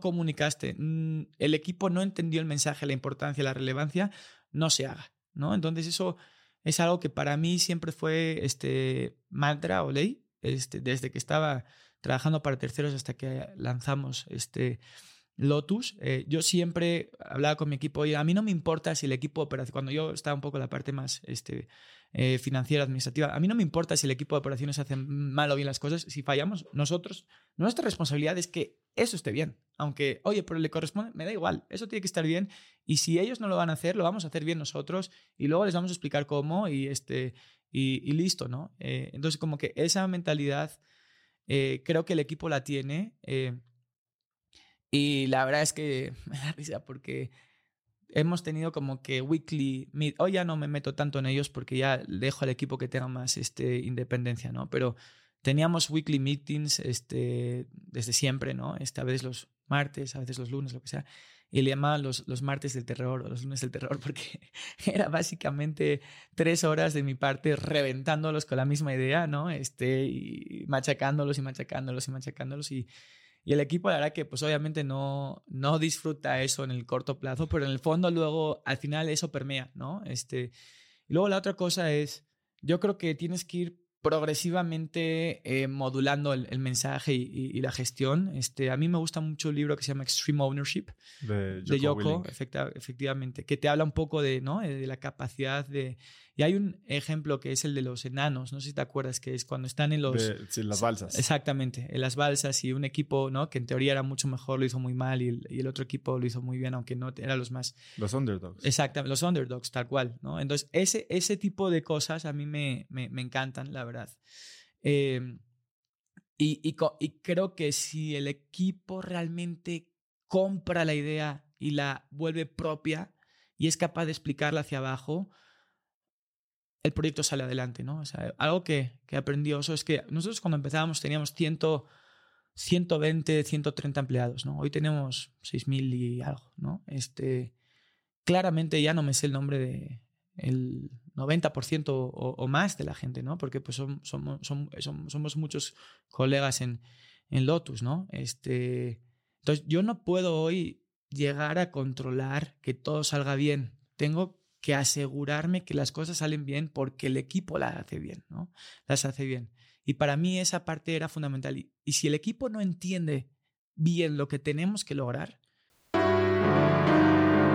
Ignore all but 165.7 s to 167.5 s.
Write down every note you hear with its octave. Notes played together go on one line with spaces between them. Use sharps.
G2 E4 F#4
D3 F3 G#3
D4 E4
G2 D#4 F4
D3 F3 G#3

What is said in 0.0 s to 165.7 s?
comunicaste, mm, el equipo no entendió el mensaje, la importancia, la relevancia, no se haga, ¿no? Entonces eso es algo que para mí siempre fue este mantra o ley, este, desde que estaba trabajando para terceros hasta que lanzamos este Lotus, eh, yo siempre hablaba con mi equipo, oye, a mí no me importa si el equipo operación, cuando yo estaba un poco en la parte más este, eh, financiera, administrativa, a mí no me importa si el equipo de operaciones hace mal o bien las cosas, si fallamos, nosotros, nuestra responsabilidad es que eso esté bien. Aunque, oye, pero le corresponde, me da igual, eso tiene que estar bien. Y si ellos no lo van a hacer, lo vamos a hacer bien nosotros y luego les vamos a explicar cómo y, este, y, listo, ¿no? Eh, entonces, como que esa mentalidad creo que el equipo la tiene. Y la verdad es que me da risa porque hemos tenido como que weekly meet. Hoy ya no me meto tanto en ellos porque ya dejo al equipo que tenga más este, independencia, ¿no? Pero teníamos weekly meetings este, desde siempre, ¿no? Esta vez los martes, a veces los lunes, lo que sea. Y le llamaban los, los martes del terror o los lunes del terror porque era básicamente tres horas de mi parte reventándolos con la misma idea, ¿no? Este, y machacándolos y machacándolos y machacándolos y el equipo, la verdad que pues obviamente no, no disfruta eso en el corto plazo, pero en el fondo luego al final eso permea, ¿no? Este, y luego la otra cosa es, yo creo que tienes que ir progresivamente eh, modulando el, mensaje y, la gestión. Este, a mí me gusta mucho un libro que se llama Extreme Ownership de Yoko, efectivamente, que te habla un poco de, ¿no? de la capacidad de... Y hay un ejemplo que es el de los enanos, no sé si te acuerdas, que es cuando están en los... sí, las balsas. Exactamente, en las balsas y un equipo ¿no? que en teoría era mucho mejor lo hizo muy mal y el, otro equipo lo hizo muy bien, aunque no eran los más... Los underdogs. Exactamente, los underdogs, tal cual. ¿no? Entonces, ese, ese tipo de cosas a mí me, me, me encantan, la verdad Em, y, creo que si el equipo realmente compra la idea y la vuelve propia y es capaz de explicarla hacia abajo, el proyecto sale adelante, ¿no? algo que, que aprendí eso es que nosotros cuando empezábamos teníamos 100, 120, 130 empleados, ¿no? Hoy tenemos 6.000 y algo, ¿no? Este, claramente ya no me sé el nombre de, el 90% o, o, más de la gente, ¿no? Porque pues somos, somos, muchos colegas en, en Lotus, ¿no? Este, entonces yo no puedo hoy llegar a controlar que todo salga bien. Tengo que asegurarme que las cosas salen bien porque el equipo las hace bien, ¿no? Las hace bien. Y para mí esa parte era fundamental. y si el equipo no entiende bien lo que tenemos que lograr,